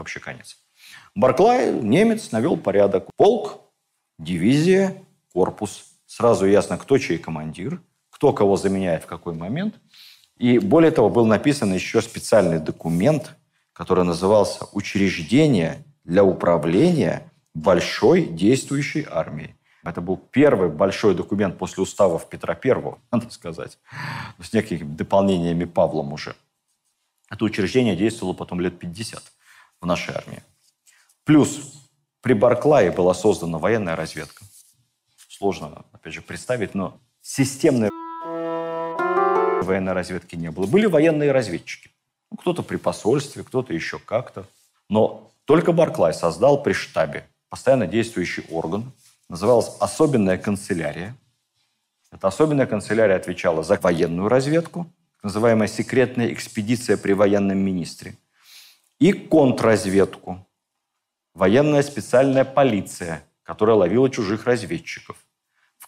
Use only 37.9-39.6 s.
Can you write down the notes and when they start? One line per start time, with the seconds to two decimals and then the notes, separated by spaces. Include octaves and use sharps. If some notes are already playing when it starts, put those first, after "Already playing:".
Already playing: E4
38.25 E3
38.99 F#3 F4
39.17 G4
39.35 A4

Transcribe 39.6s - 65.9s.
военной разведки не было. Были военные разведчики. Ну, кто-то при посольстве, кто-то еще как-то. Но только Барклай создал при штабе постоянно действующий орган, назывался «Особенная канцелярия», эта особенная канцелярия отвечала за военную разведку, называемая секретная экспедиция при военном министре. и контрразведку, военная специальная полиция, которая ловила чужих разведчиков. В